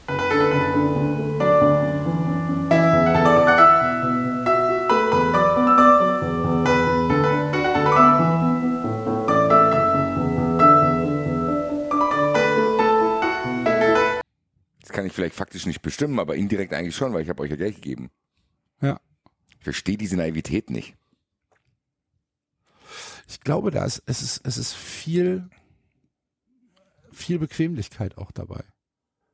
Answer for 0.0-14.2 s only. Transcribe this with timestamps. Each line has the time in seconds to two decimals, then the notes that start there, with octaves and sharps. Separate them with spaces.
0.08 F#1 B4
0.19 B4
0.30 D3 A4
0.40 B4
0.51 F#1 B4
0.74 D3
0.95 D2
1.18 A3
1.40 F#3 D4 D5
1.61 D2
1.83 F#2
2.06 E3
2.27 F#2
2.49 F#2
2.70 E3 E4 E5
2.93 E2
3.06 F#5
3.14 E2 A4 A5
3.25 D5 D6
3.36 E2 D5 D6
3.47 F#5 F#6
3.58 E4 E5 E6
3.81 B2
4.02 B2
4.24 B2
4.46 F#4 E5 E6
4.69 F#4
4.89 A3 B4 B5
5.12 E2 B4 B5
5.33 F#3 D5 D6
5.56 B3
5.67 E6
5.77 B3 D5 D6
6.00 F#3
6.22 E2
6.44 E2
6.65 E2 B4
6.87 E2
7.09 D2 A4
7.24 B4
7.32 D4
7.53 D4 F#4 F#5
7.64 F#4 F#5
7.75 D2 A4 A5
7.86 B4 B5
7.92 D6
7.96 B3 E5 E6
8.19 E3
8.41 B3
8.62 B3
8.84 A2
9.07 A2
9.28 A1 D5 D6
9.50 A3 E5 E6
9.71 F#1 E5 E6
9.94 F#1
10.16 E2
10.37 E2
10.59 D3 E5 E6
10.82 E2
11.03 D3
11.25 E2
11.48 D4
11.69 D4
11.91 D4 D6
12.01 B5
12.11 D3 D5 D6
12.34 A3 B4 B5
12.57 A3
12.79 A3 A4 A5
13.01 E4
13.22 E4 F#4 F#5
13.44 B2
13.66 A3 E4 E5
13.81 A4
13.88 E4
13.95 B4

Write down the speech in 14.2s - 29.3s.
Das kann ich vielleicht faktisch nicht bestimmen, aber indirekt eigentlich schon, weil ich habe euch ja Geld gegeben. Ja. Ich verstehe diese Naivität nicht. Ich glaube, da ist, es ist, es ist viel, viel Bequemlichkeit auch dabei.